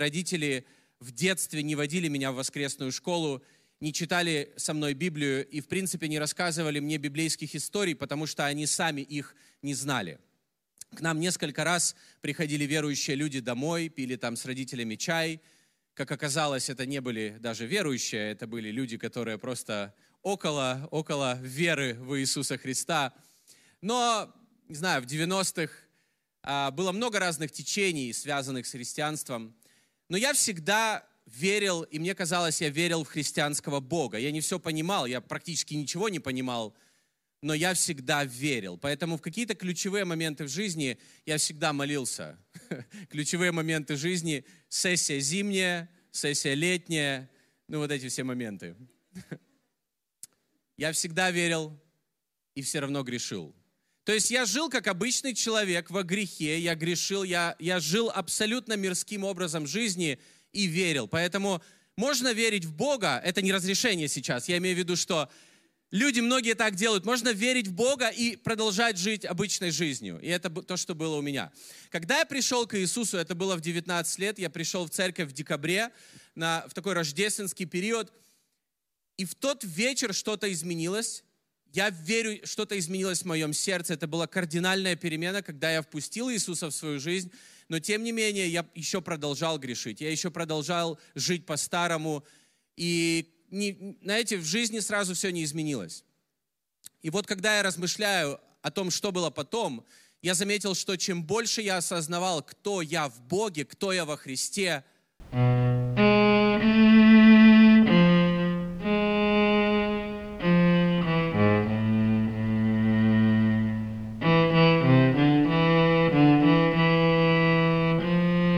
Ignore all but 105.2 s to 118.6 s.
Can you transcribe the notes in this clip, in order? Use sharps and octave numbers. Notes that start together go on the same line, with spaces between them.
B2
G#3
A3
F3
G#3
F3
E3
G#2
A2
A2
E3
E3
C3
D3
E3
D3
E3
E3
F3